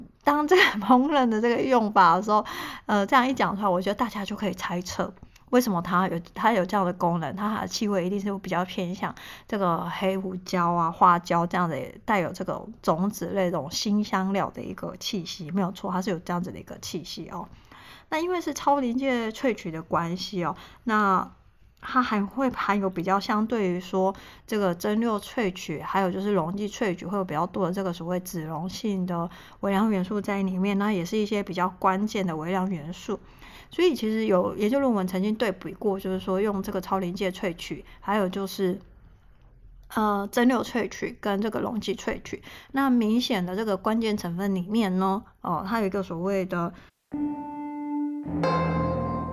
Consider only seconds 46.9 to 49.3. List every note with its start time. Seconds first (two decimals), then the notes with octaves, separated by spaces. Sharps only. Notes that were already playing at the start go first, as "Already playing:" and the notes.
47.14 D4
48.25 E2 E3 D4
48.43 C5
48.75 E1 A#3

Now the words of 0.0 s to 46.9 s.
当这个 烹饪的这个用法的时候，呃，这样一讲出来，我觉得大家就可以猜测为什么它有它有这样的功能，它的气味一定是比较偏向这个黑胡椒啊、花椒这样的带有这个种子类这种辛香料的一个气息，没有错，它是有这样子的一个气息哦。那因为是超临界萃取的关系哦，那。它还会含有比较相对于说这个蒸馏萃取，还有就是溶剂萃取会有比较多的这个所谓脂溶性的微量元素在里面，那也是一些比较关键的微量元素。所以其实有研究论文曾经对比过，就是说用这个超临界萃取，还有就是呃，蒸馏萃取跟这个溶剂萃取，那明显的这个关键成分里面呢，哦，它有一个所谓的